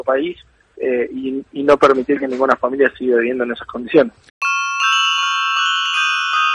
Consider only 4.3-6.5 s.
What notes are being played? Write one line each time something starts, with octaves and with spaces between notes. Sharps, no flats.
C#6 F6 E7
C#6 E6 G6 F7
F#7
F7
C#6 F6
D6 F#6 F#7
G7
F#7
F7
D#6 G6 D#7
D#6 G6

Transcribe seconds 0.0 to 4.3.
país eh, y, no permitir que ninguna familia siga viviendo en esas condiciones.